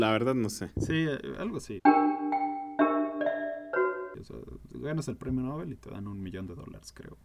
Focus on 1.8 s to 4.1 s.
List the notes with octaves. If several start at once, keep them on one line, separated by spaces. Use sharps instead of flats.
D4 G4 A#4 G5
G5
D4 G4 A#4 E5
D5
E5
F#4 B4 C#5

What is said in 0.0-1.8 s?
La verdad no sé. Sí, eh, algo así.